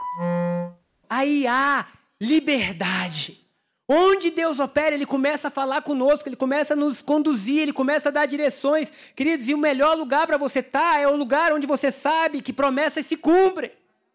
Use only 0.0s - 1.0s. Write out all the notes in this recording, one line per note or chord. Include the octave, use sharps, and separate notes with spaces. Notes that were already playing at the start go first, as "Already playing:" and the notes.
Already playing: B5
F3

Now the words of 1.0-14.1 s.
Aí há liberdade. Onde Deus opera, Ele começa a falar conosco, Ele começa a nos conduzir, Ele começa a dar direções. Queridos, e o melhor lugar para você estar tá é o lugar onde você sabe que promessas se cumprem.